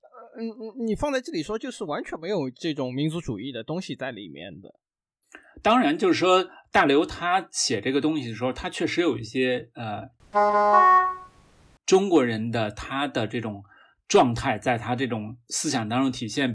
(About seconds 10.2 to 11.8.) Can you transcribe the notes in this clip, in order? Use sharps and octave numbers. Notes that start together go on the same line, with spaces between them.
G#3
G#3
F#4